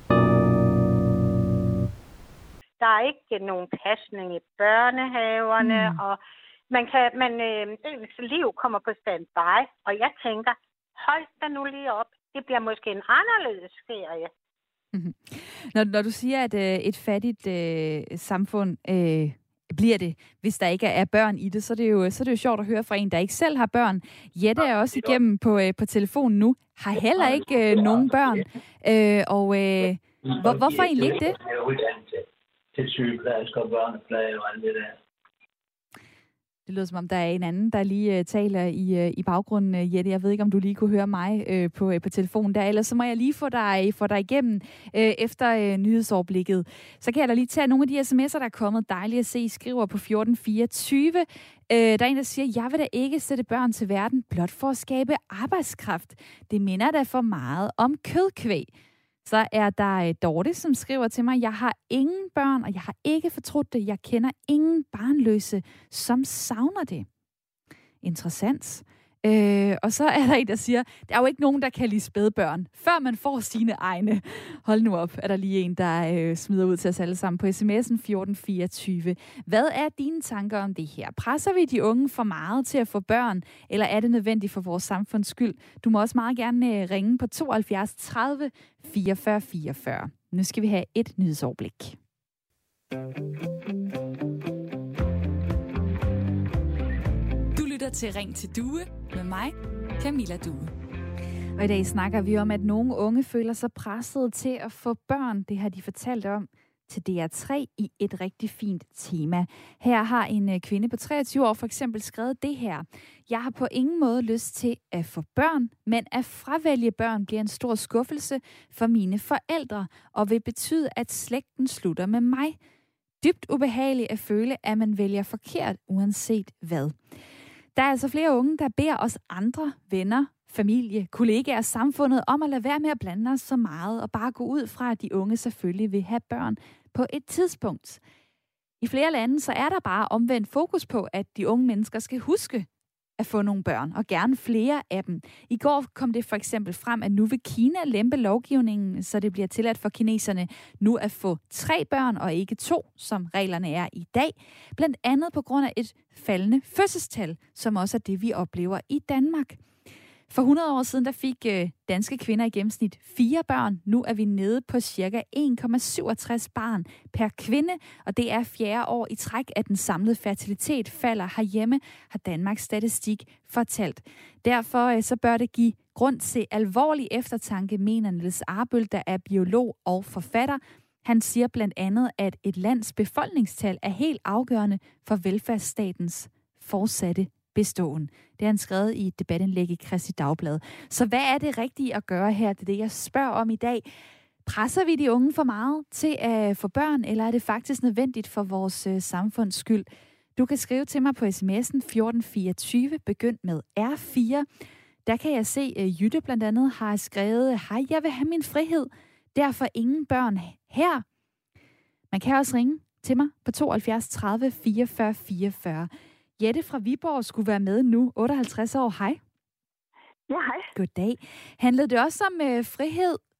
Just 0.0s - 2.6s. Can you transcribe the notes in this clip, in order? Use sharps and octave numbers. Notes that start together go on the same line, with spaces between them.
B1 F#2 A#2 D5 D#6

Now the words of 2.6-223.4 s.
der er ikke nogen pasning i børnehaverne, mm. og man kan, man, øh, ens liv kommer på standby, og jeg tænker, hold da nu lige op, det bliver måske en anderledes ferie. Mm-hmm. Når, når du siger, at øh, et fattigt øh, samfund øh, bliver det, hvis der ikke er børn i det, så er det, jo, så er det jo sjovt at høre fra en, der ikke selv har børn. Jette er også igennem på, øh, på telefonen nu, har heller ikke øh, nogen børn. Øh, og øh, hvor, hvorfor egentlig ikke det? Til sygeplejersker, børnepleje og alt det der. Det lyder som om, der er en anden, der lige uh, taler i, uh, i baggrunden, uh, Jette. Jeg ved ikke, om du lige kunne høre mig uh, på, uh, på telefonen der. Ellers så må jeg lige få dig, få dig igennem uh, efter uh, nyhedsoverblikket. Så kan jeg da lige tage nogle af de sms'er, der er kommet. Dejligt at se, I skriver på 1424. Uh, der er en, der siger, jeg vil da ikke sætte børn til verden blot for at skabe arbejdskraft. Det minder da for meget om kødkvæg. Så er der øh, Dorte, som skriver til mig, jeg har ingen børn, og jeg har ikke fortrudt det. Jeg kender ingen barnløse, som savner det. Interessant. Øh, og så er der en, der siger, der er jo ikke nogen, der kan lide spædbørn, før man får sine egne. Hold nu op, er der lige en, der øh, smider ud til os alle sammen på sms'en 1424. Hvad er dine tanker om det her? Presser vi de unge for meget til at få børn, eller er det nødvendigt for vores samfunds skyld? Du må også meget gerne øh, ringe på 72 30 44 44. Nu skal vi have et nyhedsoverblik. Lytter til Ring til Due med mig, Camilla Due. Og i dag snakker vi om, at nogle unge føler sig presset til at få børn. Det har de fortalt om til DR3 i et rigtig fint tema. Her har en øh, kvinde på 23 år for eksempel skrevet det her. Jeg har på ingen måde lyst til at få børn, men at fravælge børn bliver en stor skuffelse for mine forældre og vil betyde, at slægten slutter med mig. Dybt ubehageligt at føle, at man vælger forkert, uanset hvad. Der er altså flere unge, der beder os andre venner, familie, kollegaer, samfundet om at lade være med at blande os så meget og bare gå ud fra, at de unge selvfølgelig vil have børn på et tidspunkt. I flere lande så er der bare omvendt fokus på, at de unge mennesker skal huske at få nogle børn, og gerne flere af dem. I går kom det for eksempel frem, at nu vil Kina lempe lovgivningen, så det bliver tilladt for kineserne nu at få tre børn og ikke to, som reglerne er i dag. Blandt andet på grund af et faldende fødselstal, som også er det, vi oplever i Danmark. For 100 år siden der fik øh, danske kvinder i gennemsnit fire børn. Nu er vi nede på cirka 1,67 barn per kvinde, og det er fjerde år i træk, at den samlede fertilitet falder herhjemme, har Danmarks Statistik fortalt. Derfor øh, så bør det give grund til alvorlig eftertanke, mener Niels Arbøl, der er biolog og forfatter. Han siger blandt andet, at et lands befolkningstal er helt afgørende for velfærdsstatens fortsatte beståen. Det har han skrevet i et debatindlæg i Kristi Dagblad. Så hvad er det rigtige at gøre her? Det er det, jeg spørger om i dag. Presser vi de unge for meget til at få børn, eller er det faktisk nødvendigt for vores øh, samfunds skyld? Du kan skrive til mig på sms'en 1424, begynd med R4. Der kan jeg se, at Jytte blandt andet har skrevet, hej, jeg vil have min frihed, derfor ingen børn her. Man kan også ringe til mig på 72 30 44 44. Jette fra Viborg skulle være med nu, 58 år. Hej. Ja, hej. Goddag. Handlede det også om øh, frihed